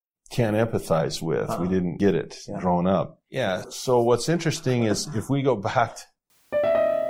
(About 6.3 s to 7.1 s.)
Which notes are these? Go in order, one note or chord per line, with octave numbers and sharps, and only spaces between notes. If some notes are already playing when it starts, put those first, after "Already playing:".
D5
E5
D#5